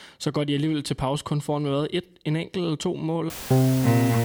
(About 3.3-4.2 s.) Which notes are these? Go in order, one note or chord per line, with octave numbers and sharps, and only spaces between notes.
C3
A#2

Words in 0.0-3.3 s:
så går de alligevel til pause kun foran med et, en enkelt eller to mål